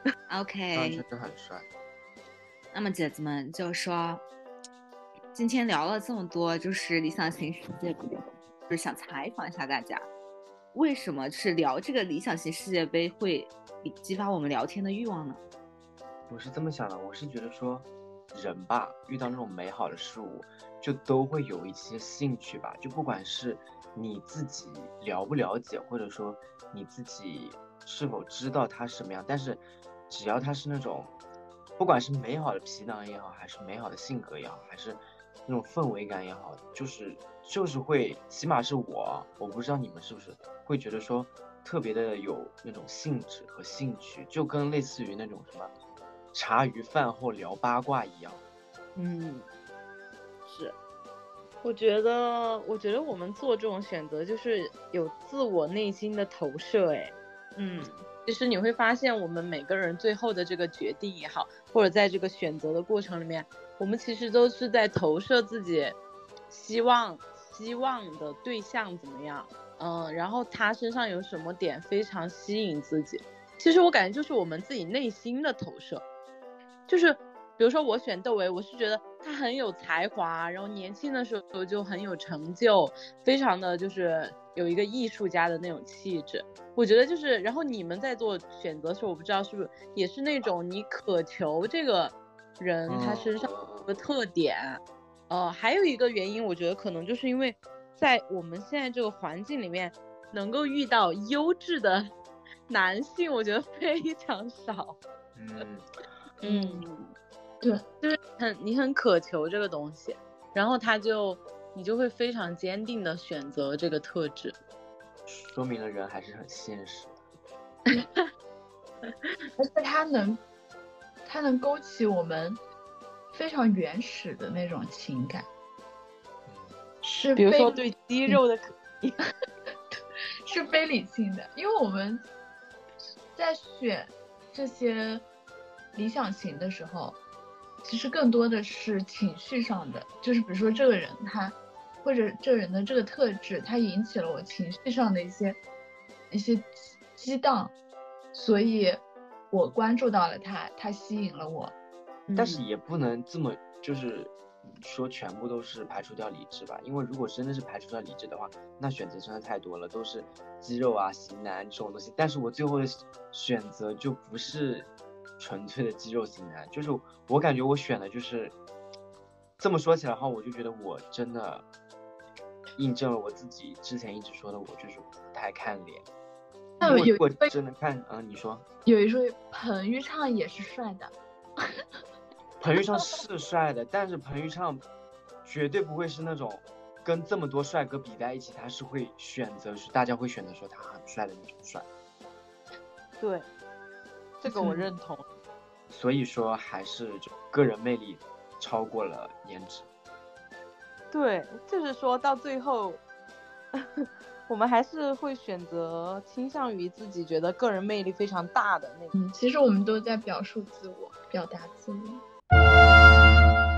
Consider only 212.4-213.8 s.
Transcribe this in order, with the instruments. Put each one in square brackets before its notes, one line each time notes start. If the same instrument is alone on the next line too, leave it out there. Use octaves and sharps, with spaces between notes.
[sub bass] D#2 [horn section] A2 F5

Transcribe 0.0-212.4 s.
OK，确实很帅。那么姐子们就说。今天聊了这么多，就是理想型世界杯，就是想采访一下大家，为什么是聊这个理想型世界杯会激发我们聊天的欲望呢？我是这么想的，我是觉得说，人吧，遇到那种美好的事物，就都会有一些兴趣吧，就不管是你自己了不了解，或者说你自己是否知道它什么样，但是只要他是那种，不管是美好的皮囊也好，还是美好的性格也好，还是。那种氛围感也好，就是就是会，起码是我，我不知道你们是不是会觉得说特别的有那种兴致和兴趣，就跟类似于那种什么茶余饭后聊八卦一样。嗯，是，我觉得，我觉得我们做这种选择就是有自我内心的投射，哎，嗯，其实你会发现，我们每个人最后的这个决定也好，或者在这个选择的过程里面。我们其实都是在投射自己，希望希望的对象怎么样，嗯，然后他身上有什么点非常吸引自己。其实我感觉就是我们自己内心的投射，就是比如说我选窦唯，我是觉得他很有才华，然后年轻的时候就很有成就，非常的就是有一个艺术家的那种气质。我觉得就是，然后你们在做选择的时候，我不知道是不是也是那种你渴求这个人他身上的特点。呃，还有一个原因，我觉得可能就是因为在我们现在这个环境里面，能够遇到优质的男性，我觉得非常少。嗯嗯，对，就是很你很渴求这个东西，然后他就你就会非常坚定的选择这个特质，说明了人还是很现实。而且他能，他能勾起我们。非常原始的那种情感，是比如说对肌肉的，是非理性的，因为我们在选这些理想型的时候，其实更多的是情绪上的，就是比如说这个人他或者这个人的这个特质，他引起了我情绪上的一些一些激荡，所以我关注到了他，他吸引了我。但是也不能这么就是说全部都是排除掉理智吧，因为如果真的是排除掉理智的话，那选择真的太多了，都是肌肉啊、型男这种东西。但是我最后的选择就不是纯粹的肌肉型男，就是我感觉我选的就是这么说起来的话，我就觉得我真的印证了我自己之前一直说的，我就是不太看脸。那有我真的看，嗯，你说有一说彭昱畅也是帅的。彭昱畅是帅的，但是彭昱畅绝对不会是那种跟这么多帅哥比在一起，他是会选择是大家会选择说他很帅的那种帅。对，这个我认同。所以说还是就个人魅力超过了颜值。对，就是说到最后，我们还是会选择倾向于自己觉得个人魅力非常大的那嗯，其实我们都在表述自我，表达自我。